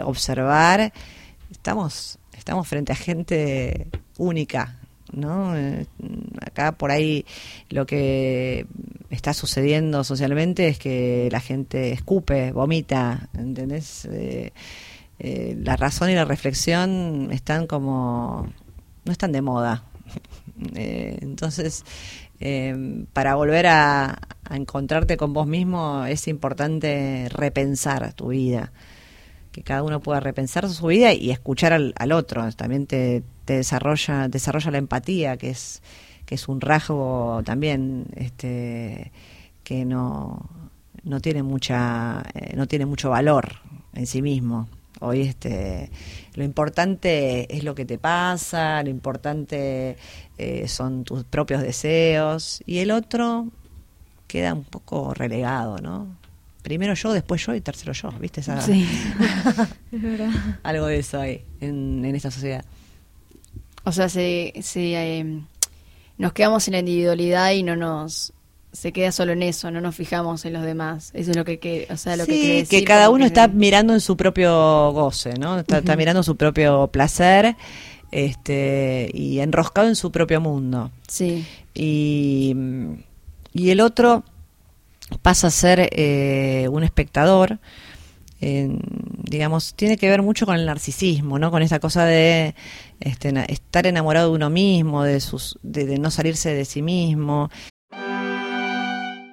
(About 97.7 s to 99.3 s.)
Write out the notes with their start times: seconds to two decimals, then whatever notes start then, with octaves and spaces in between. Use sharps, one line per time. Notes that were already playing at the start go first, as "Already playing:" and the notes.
97.94 G3 B3 G5
98.49 F#5